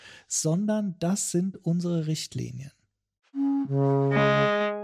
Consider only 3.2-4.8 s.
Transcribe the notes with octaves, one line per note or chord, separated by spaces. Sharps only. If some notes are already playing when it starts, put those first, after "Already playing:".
C#4
C#3
G#3